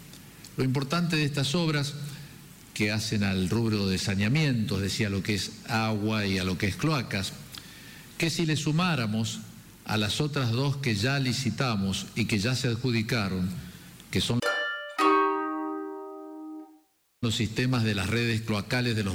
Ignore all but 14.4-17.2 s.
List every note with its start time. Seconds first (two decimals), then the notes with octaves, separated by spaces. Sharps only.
14.42 D5 F6
14.99 D#4 G4 C#6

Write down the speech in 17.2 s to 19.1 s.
los sistemas de las redes cloacales de los